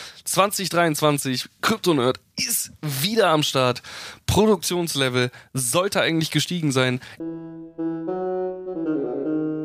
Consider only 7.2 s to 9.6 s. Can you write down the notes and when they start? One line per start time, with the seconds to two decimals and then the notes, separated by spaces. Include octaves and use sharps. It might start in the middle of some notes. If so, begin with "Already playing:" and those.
Already playing: E3
7.78 E3
8.08 F#3
8.67 F#3
8.75 E3
8.86 D#3
8.95 C#3
9.05 B2
9.14 C#3
9.25 D#3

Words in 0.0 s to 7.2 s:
2023, Kryptonerd ist wieder am Start. Produktionslevel sollte eigentlich gestiegen sein.